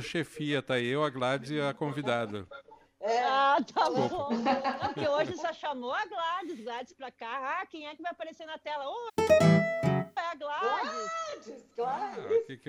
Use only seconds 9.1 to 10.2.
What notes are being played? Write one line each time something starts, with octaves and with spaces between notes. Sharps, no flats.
A4
D#5
A2 E3 G3 E5
C#3 F#3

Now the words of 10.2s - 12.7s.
é a Gladys. Gladys, Gladys. Ah, o que, que